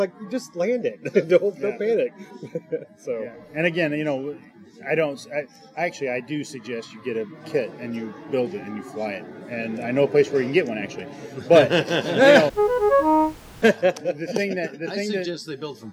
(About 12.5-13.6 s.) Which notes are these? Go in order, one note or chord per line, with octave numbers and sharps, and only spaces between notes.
G#4
B4
G#4
C#5
D#4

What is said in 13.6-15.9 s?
the thing that the I thing that suggest they build from